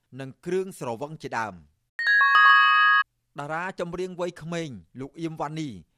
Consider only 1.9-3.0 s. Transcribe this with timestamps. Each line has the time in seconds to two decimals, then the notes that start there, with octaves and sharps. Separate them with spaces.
1.99 A#6
2.07 G#6
2.21 C#6
2.35 D#6
2.45 C#6
2.50 D#6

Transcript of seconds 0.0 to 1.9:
និងគ្រឿងស្រវឹងជាដើម